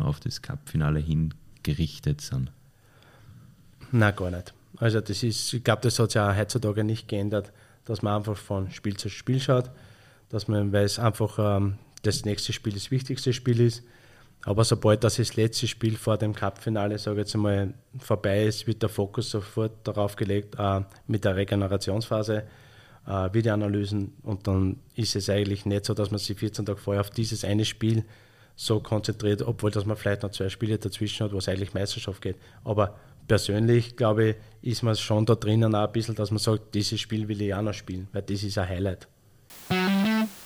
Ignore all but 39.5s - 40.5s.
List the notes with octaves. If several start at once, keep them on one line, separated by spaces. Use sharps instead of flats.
F#3
G3
A3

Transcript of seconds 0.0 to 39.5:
auf das Cup-Finale hin sind? Nein, gar nicht. Also das ist, ich glaube, das hat sich auch heutzutage nicht geändert, dass man einfach von Spiel zu Spiel schaut, dass man, weil es einfach ähm, das nächste Spiel das wichtigste Spiel ist. Aber sobald das, das letzte Spiel vor dem Cup-Finale, sage ich jetzt einmal, vorbei ist, wird der Fokus sofort darauf gelegt, äh, mit der Regenerationsphase, äh, Videoanalysen. Und dann ist es eigentlich nicht so, dass man sich 14 Tage vorher auf dieses eine Spiel so konzentriert, obwohl dass man vielleicht noch zwei Spiele dazwischen hat, wo es eigentlich Meisterschaft geht. Aber persönlich, glaube ich, ist man schon da drinnen auch ein bisschen, dass man sagt, dieses Spiel will ich auch noch spielen, weil das ist ein Highlight.